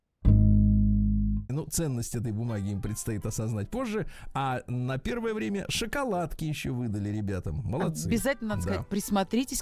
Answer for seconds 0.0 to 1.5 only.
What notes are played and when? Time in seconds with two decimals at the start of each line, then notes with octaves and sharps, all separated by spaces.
0.25 G#1 G#3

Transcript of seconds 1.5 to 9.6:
Ну, ценность этой бумаги им предстоит осознать позже. А на первое время шоколадки еще выдали ребятам. Молодцы. Обязательно надо Да. сказать, присмотритесь